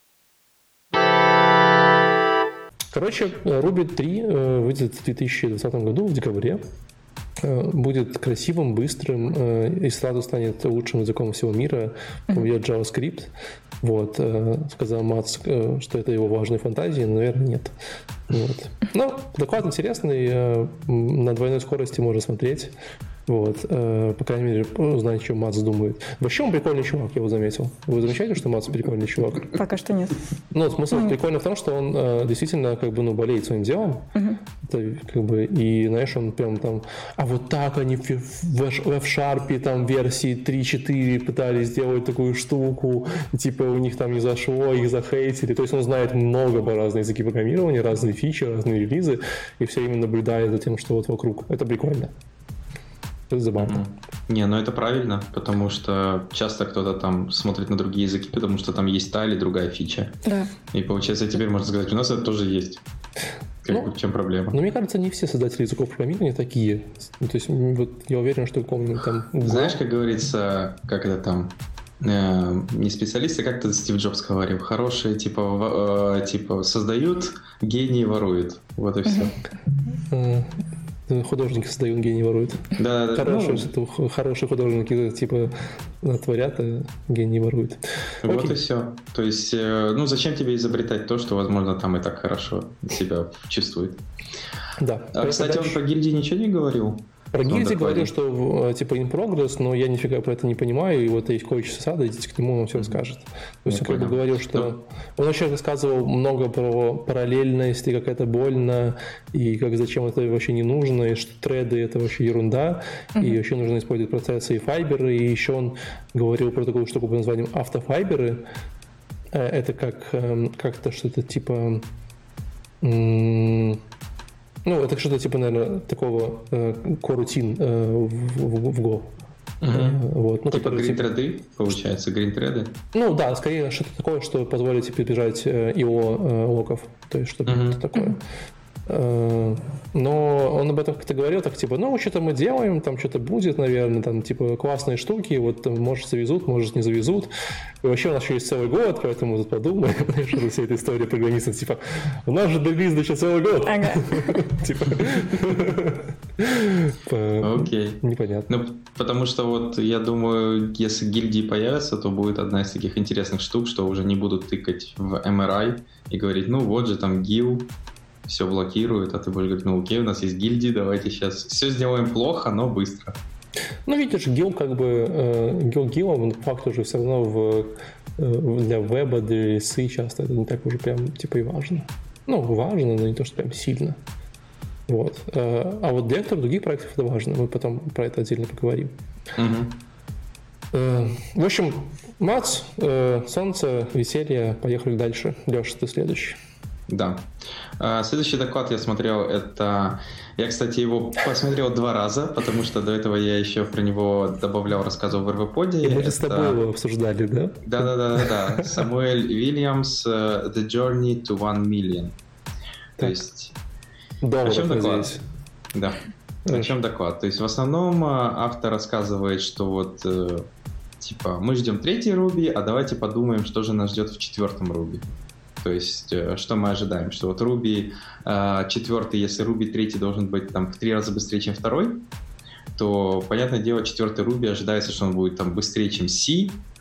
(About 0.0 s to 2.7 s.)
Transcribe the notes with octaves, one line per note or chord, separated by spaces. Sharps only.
C#3 F3 E4 G4 A4 B4 B5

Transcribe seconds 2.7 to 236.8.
Короче, Ruby 3 э, выйдет в 2020 году, в декабре. Э, будет красивым, быстрым э, и сразу станет лучшим языком всего мира, побьет JavaScript. Вот, сказал Мац, что это его важные фантазии, но, наверное, нет. Вот. Ну, доклад интересный, э, на двойной скорости можно смотреть. Вот, э, по крайней мере, узнать, что Мац думает. Вообще он прикольный чувак, я его заметил. Вы замечаете, что Мац прикольный чувак? Пока что нет. Ну, смысл ну, прикольный в том, что он э, действительно как бы, ну, болеет своим делом. Угу. Это, как бы, и, знаешь, он прям там, а вот так они в, в, в F-Sharp там версии 3.4 пытались сделать такую штуку, типа у них там не зашло, их захейтили. То есть он знает много по разные языки программирования, разные фичи, разные релизы, и все время наблюдает за тем, что вот вокруг. Это прикольно. Это забавно. Не, ну это правильно, потому что часто кто-то там смотрит на другие языки, потому что там есть та или другая фича. Да. И получается, теперь можно сказать, у нас это тоже есть. Как ну, в чем проблема? Ну, мне кажется, не все создатели языков программирования такие. Ну, то есть, вот я уверен, что каком-нибудь там... Знаешь, как говорится, как это там, э, не специалисты, как то Стив Джобс говорил, хорошие типа, э, типа создают, гении воруют. Вот и все. Художники создают, гений воруют. Да, да, хорошие, ну... хорошие художники типа творят, а гений воруют. Вот Окей. и все. То есть, э, ну зачем тебе изобретать то, что, возможно, там и так хорошо себя чувствует. Да. А, кстати, дальше... он про гильдии ничего не говорил? Про гильдии говорил, что типа in progress, но я нифига про это не понимаю, и вот есть коуч сада, идите к нему, он все расскажет. То есть он как бы говорил, что... Он еще рассказывал много про параллельность, и как это больно, и как зачем это вообще не нужно, и что треды это вообще ерунда, mm-hmm. и вообще нужно использовать процессы и файберы, и еще он говорил про такую штуку под названием автофайберы. Э, это как эм, как-то что-то типа ну, это что-то типа, наверное, такого э, корутин э, в, в, в Go. Угу. Uh Вот, ну, типа грин-треды, получается, грин-треды? Ну да, скорее что-то такое, что позволит тебе бежать э, IO э, локов, то есть что-то uh такое. Э, но он об этом как-то говорил, так типа, ну, что-то мы делаем, там что-то будет, наверное, там, типа, классные штуки, вот, там, может, завезут, может, не завезут. И вообще у нас еще есть целый год, поэтому тут подумаем, что вся эта история программистов, типа, у нас же релиз еще целый год. Типа, Окей. Непонятно. Ну, потому что вот, я думаю, если гильдии появятся, то будет одна из таких интересных штук, что уже не будут тыкать в MRI и говорить, ну, вот же там гил, все блокирует, а ты будешь говорить, ну окей, у нас есть гильдии, давайте сейчас все сделаем плохо, но быстро. Ну, видишь, гил как бы, э, гил гилом, по факту же все равно в, э, для веба, для лисы часто это не так уже прям типа и важно. Ну, важно, но не то, что прям сильно. Вот. Э, а вот для некоторых других проектов это важно. Мы потом про это отдельно поговорим. Угу. В общем, Мац, солнце, веселье, поехали дальше. Леша, ты следующий. Да. А, следующий доклад я смотрел, это... Я, кстати, его посмотрел два раза, потому что до этого я еще про него добавлял, рассказывал в РВПоде. И мы это... с тобой его обсуждали, да? Да-да-да. Самуэль Вильямс э, «The Journey to One Million». То есть... Долларов, о чем доклад? Здесь. Да. О чем доклад? То есть в основном э, автор рассказывает, что вот э, типа мы ждем третий Руби, а давайте подумаем, что же нас ждет в четвертом Руби. То есть, э, что мы ожидаем? Что вот Ruby э, четвертый, если Ruby третий должен быть там в три раза быстрее, чем второй, то, понятное дело, четвертый Ruby ожидается, что он будет там быстрее, чем C,